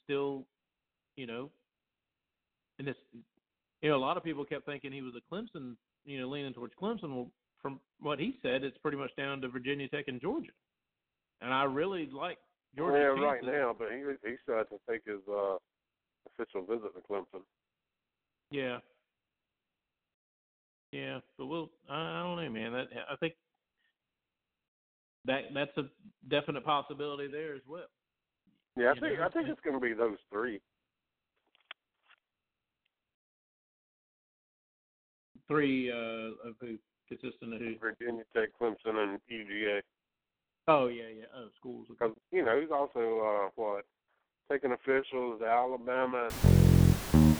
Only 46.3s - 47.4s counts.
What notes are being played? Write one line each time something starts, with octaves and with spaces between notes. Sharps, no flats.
F1
D#2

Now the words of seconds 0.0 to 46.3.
still, you know, and this, you know, a lot of people kept thinking he was a Clemson, you know, leaning towards Clemson. Well, from what he said, it's pretty much down to Virginia Tech and Georgia. And I really like Georgia. yeah, right now, but he he still has to take his uh official visit to Clemson. Yeah. Yeah, but we'll. I don't know, man. That I think that that's a definite possibility there as well. Yeah, I You think know, I think it's going to be those three. Three uh, of who consistent of who? Virginia Tech, Clemson, and UGA. Oh yeah, yeah. Oh, schools. Because you know he's also uh what taking officials to Alabama